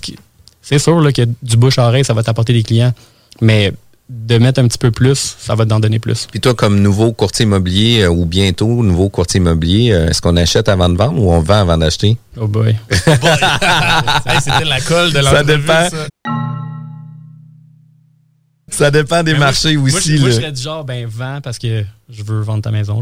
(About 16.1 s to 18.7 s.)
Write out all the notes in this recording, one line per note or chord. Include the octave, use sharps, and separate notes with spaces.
B2 D#3 A#3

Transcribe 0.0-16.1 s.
qui- C'est sûr là, que du bouche à oreille, ça va t'apporter des clients, mais de mettre un petit peu plus, ça va t'en donner plus. Puis toi, comme nouveau courtier immobilier euh, ou bientôt nouveau courtier immobilier, euh, est-ce qu'on achète avant de vendre ou on vend avant d'acheter? Oh boy. Hey, C'était la colle de Ça dépend, ça.